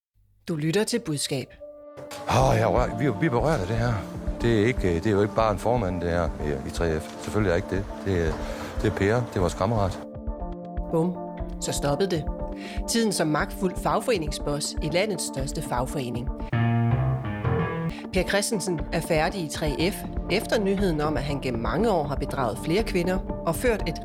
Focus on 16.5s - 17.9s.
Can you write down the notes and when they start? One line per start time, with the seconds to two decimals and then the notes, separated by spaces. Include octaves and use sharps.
16.53 A#2
16.90 C2
17.24 G#2
17.44 E1
17.59 E3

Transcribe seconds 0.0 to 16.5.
Du lytter til budskab. Åh, oh, jeg, vi, vi er berørt af det her. Det er, ikke, det er jo ikke bare en formand, det her i 3F. Selvfølgelig er ikke det. Det er, det er Per, det er vores kammerat. Bum. Så stoppede det. Tiden som magtfuld fagforeningsboss i landets største fagforening.